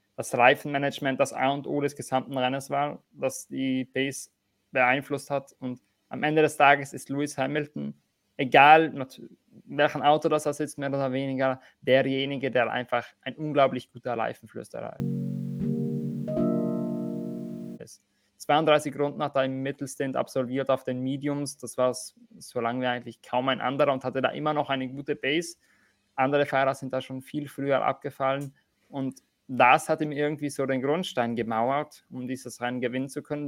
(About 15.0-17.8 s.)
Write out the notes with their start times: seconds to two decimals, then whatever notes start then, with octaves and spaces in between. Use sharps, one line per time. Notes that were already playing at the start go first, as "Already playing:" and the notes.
Already playing: C#3 F#3 A#3
15.60 D3 G3 A#3
16.28 D#5
16.37 F#3 A#3 D4 F4 E5